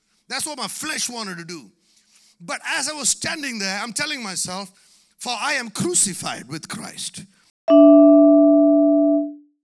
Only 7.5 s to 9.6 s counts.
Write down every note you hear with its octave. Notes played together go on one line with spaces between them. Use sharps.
D4 E5